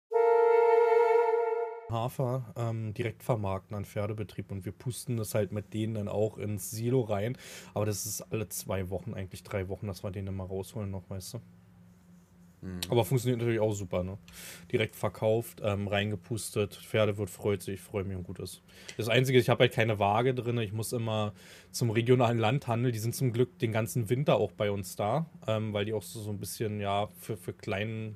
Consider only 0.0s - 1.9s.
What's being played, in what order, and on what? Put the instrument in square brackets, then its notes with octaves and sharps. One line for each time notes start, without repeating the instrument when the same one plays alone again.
[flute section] A4 A#4 F5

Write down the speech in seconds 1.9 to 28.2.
Hafer ähm, direkt vermarkten an Pferdebetrieb und wir pusten das halt mit denen dann auch ins Silo rein. Aber das ist alle zwei Wochen, eigentlich drei Wochen, dass wir den dann mal rausholen noch, weißt du? Mhm. Aber funktioniert natürlich auch super, ne? Direkt verkauft, ähm, reingepustet, Pferde wird freut sich, freue mich und gut ist. Das Einzige, ich habe halt keine Waage drin, ich muss immer zum regionalen Landhandel, die sind zum Glück den ganzen Winter auch bei uns da, ähm, weil die auch so, so ein bisschen, ja, für, für kleinen